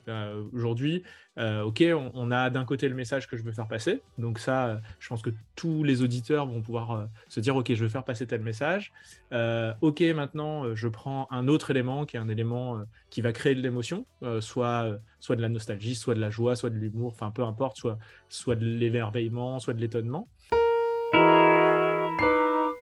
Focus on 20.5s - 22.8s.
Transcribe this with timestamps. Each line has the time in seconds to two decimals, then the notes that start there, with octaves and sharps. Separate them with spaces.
20.52 A#4
21.13 E3 E4 F#4 G#4 A#4 D#5
22.19 D#4 B4 D6 C7